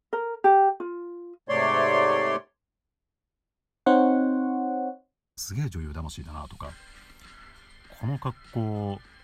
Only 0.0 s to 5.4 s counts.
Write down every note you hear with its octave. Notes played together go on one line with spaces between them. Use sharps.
A#4
G4
F4
G#2 C3 A3 C#5 D5 C6
C4 D#4 C5 C#5 F#5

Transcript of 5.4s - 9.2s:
すげえ女優魂だなとか。この格好